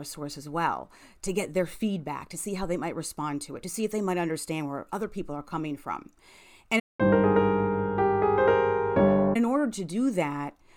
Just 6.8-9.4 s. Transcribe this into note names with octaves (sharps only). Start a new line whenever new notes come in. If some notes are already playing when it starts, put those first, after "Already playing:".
G#1 G2 D#3 G3 C5
A#4
G#4
A#4
G4
G#4
C5
A#4
G1 G2 G3 C#5